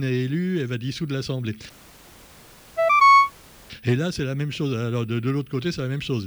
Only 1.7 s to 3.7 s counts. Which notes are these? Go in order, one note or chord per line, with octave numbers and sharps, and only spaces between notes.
E5
D6
C#6